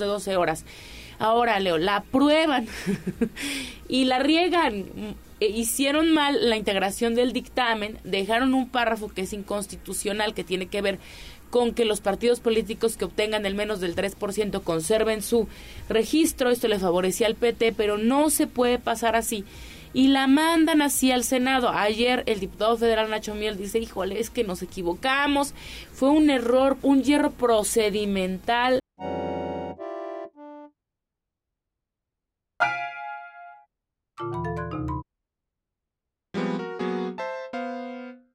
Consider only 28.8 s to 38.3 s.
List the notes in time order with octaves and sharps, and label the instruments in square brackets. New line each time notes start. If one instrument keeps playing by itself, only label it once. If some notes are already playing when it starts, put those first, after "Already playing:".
[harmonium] F2 E3 G3 C#4 F#5 A#5
E4 F4 G4 D5 E5
D4
[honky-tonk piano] F5 G#5 F6 B6 D7
[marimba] A#2 D3 F4 A5 D6 E6
D#2 E3 B5
A4 F5 B5
D5 C6 F#6 G#6
D2 C3 D#4
B5 C6
[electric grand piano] F3 G3 G#3 B3 C4
F#4 A#4
F#3 A#3 B3 F#4 G#4
C5 E5 A5
B3 C5 F5